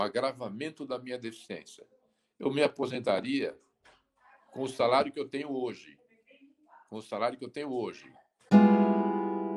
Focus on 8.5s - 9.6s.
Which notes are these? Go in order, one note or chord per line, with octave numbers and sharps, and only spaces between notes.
G3 G#3 B3 E4 F4